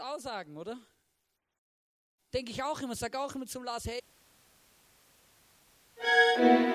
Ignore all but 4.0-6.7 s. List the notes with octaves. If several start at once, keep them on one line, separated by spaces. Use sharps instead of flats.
A#4 F#5 G#6
A#3 B3 E4 F#4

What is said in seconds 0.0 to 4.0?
aussagen, oder? Denke ich auch immer, sage auch immer zum Lars, hey,